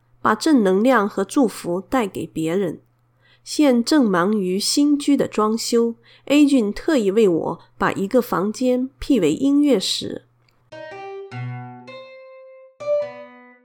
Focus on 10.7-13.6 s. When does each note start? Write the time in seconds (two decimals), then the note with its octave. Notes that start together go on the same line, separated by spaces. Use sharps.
10.72 D#4
10.91 G4
11.31 B2
11.88 C5
12.80 D5
13.02 B3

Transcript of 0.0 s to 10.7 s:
把正能量和祝福带给别人。现正忙于新居的装修，A 君特意为我把一个房间辟为音乐室。